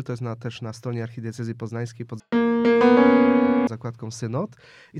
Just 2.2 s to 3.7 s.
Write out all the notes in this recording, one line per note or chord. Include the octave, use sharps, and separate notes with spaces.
A#3
A#3
B3
C#4